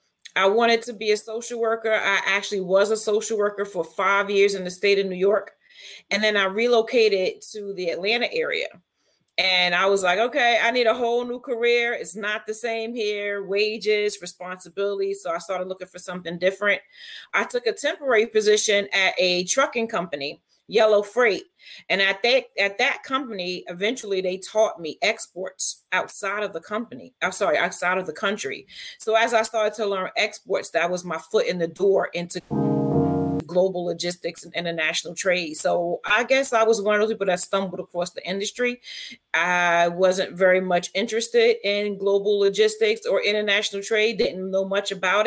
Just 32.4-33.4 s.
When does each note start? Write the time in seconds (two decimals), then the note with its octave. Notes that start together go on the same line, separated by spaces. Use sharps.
32.50 D#2 C#3 G#3 D#4
32.91 F#2 D#3 A#3 F4 A#4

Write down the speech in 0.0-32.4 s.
I wanted to be a social worker. I actually was a social worker for five years in the state of New York. And then I relocated to the Atlanta area. And I was like, okay, I need a whole new career. It's not the same here, wages, responsibilities. So I started looking for something different. I took a temporary position at a trucking company Yellow Freight. And at that at that company, eventually they taught me exports outside of the company. I'm sorry, outside of the country. So as I started to learn exports, that was my foot in the door into